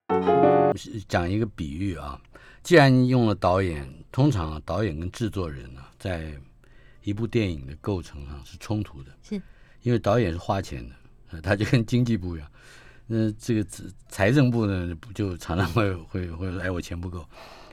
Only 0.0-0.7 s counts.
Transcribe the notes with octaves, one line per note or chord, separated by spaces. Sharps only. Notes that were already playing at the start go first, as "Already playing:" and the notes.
F#2 F#4 A4
F4 G#4
C#3
D4 F#4